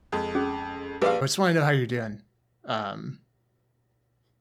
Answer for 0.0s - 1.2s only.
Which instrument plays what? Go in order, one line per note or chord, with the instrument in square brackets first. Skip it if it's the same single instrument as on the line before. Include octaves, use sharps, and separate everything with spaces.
[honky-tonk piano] F2 G#3
[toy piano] C#4 G#4
[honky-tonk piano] A#1 D5 F5 [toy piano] G4 G#4 B4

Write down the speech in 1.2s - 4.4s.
just want to know how you're doing. Um,